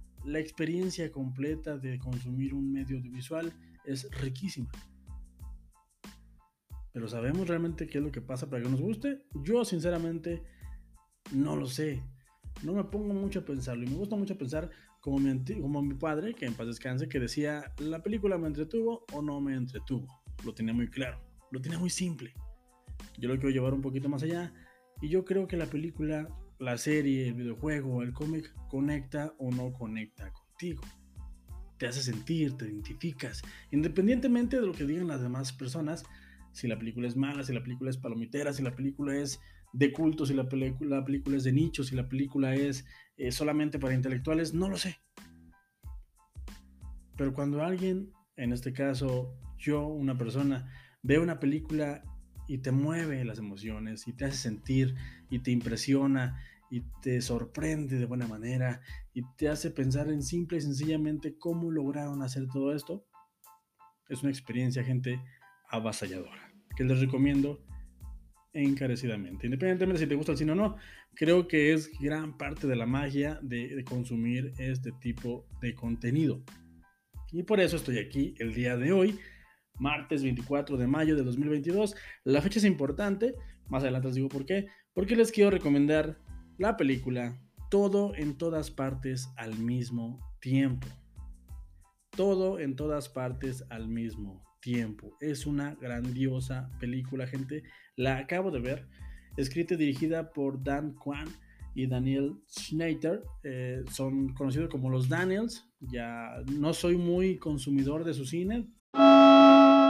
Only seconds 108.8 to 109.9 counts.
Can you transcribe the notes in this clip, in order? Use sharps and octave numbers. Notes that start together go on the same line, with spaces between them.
C#4 E5